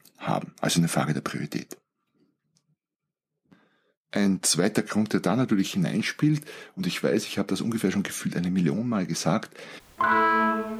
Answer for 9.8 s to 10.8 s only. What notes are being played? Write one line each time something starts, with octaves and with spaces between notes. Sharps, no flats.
A3 E4 C6 F#6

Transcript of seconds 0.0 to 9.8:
haben. Also eine Frage der Priorität. Ein zweiter Grund, der da natürlich hineinspielt, und ich weiß, ich habe das ungefähr schon gefühlt eine Million Mal gesagt,